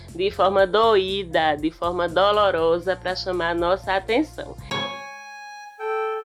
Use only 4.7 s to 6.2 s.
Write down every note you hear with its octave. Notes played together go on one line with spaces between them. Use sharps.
C#5 G#5
A4 G5